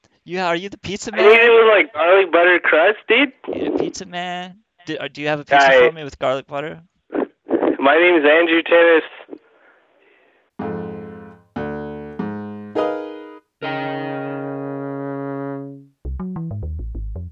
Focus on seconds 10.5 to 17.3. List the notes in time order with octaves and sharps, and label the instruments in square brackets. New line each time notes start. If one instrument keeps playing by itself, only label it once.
[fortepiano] F2 G#2
D2
G#2
D#4 G#4 A#4 B4 D#5 F5
[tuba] C#3 [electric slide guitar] A#4 D#5 G5
[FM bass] C2
F#3
E3
G#2
D#2
A1
G#1
F2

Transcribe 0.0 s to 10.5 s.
You are you the pizza I need it man? with like garlic butter crust, dude. You the pizza man? Do, uh, do you have a pizza Hi. for me with garlic butter? My name is Andrew Tennis.